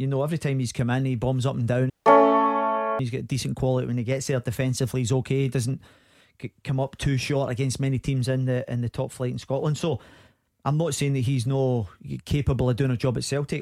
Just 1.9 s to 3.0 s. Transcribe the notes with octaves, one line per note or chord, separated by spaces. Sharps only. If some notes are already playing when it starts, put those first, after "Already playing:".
A3 C#4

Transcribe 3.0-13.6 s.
He's got decent quality when he gets there. Defensively, he's okay. He doesn't come up too short against many teams in the in the top flight in Scotland. So, I'm not saying that he's no capable of doing a job at Celtic.